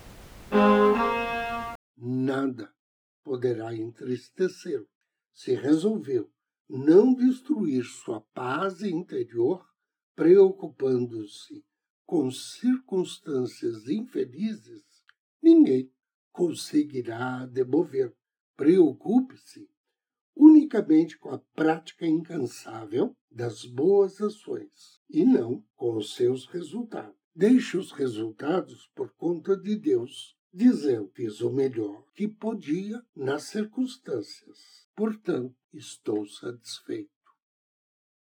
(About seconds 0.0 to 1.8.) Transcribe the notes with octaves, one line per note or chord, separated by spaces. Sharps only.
G#3 C4
A#3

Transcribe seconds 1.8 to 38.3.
nada poderá entristecê-lo. Se resolveu não destruir sua paz interior, preocupando-se com circunstâncias infelizes, ninguém conseguirá demover. Preocupe-se unicamente com a prática incansável das boas ações e não com os seus resultados. Deixe os resultados por conta de Deus, dizendo: fiz o melhor que podia nas circunstâncias. Portanto, estou satisfeito.